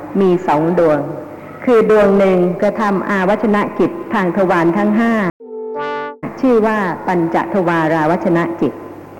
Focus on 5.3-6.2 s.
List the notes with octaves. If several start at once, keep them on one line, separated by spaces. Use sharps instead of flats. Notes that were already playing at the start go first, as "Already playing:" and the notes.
B3 G4 A4
D4